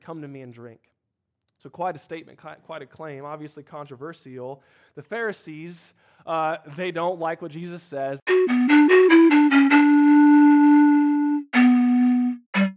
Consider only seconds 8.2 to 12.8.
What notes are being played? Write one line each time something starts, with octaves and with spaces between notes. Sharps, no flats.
F#4
B3
D4
F#4
E4
D4
C#4
D4
B3
G3